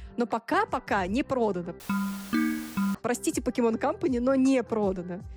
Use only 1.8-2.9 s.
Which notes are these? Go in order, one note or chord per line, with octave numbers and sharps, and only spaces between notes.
G3
A#3 D#4
G3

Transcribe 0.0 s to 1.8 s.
Но пока-пока не продано.